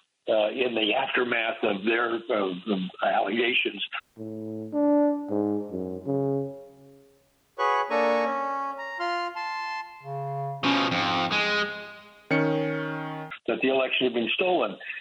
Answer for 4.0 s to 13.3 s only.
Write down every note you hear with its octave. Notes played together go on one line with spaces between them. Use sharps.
A2
D4
G#2
F#2
C#3
F#4 G#4 B4 C#5 C#6 F#6
A#3 D4 A4 G#5 A#5 C#6
C#4
A#5
F4 C6 F6
A5 C6
C#3
B2 F3 C#4
F2 G#2
G#3
D#3 C#4 C#7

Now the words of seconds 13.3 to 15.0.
that the election had been stolen.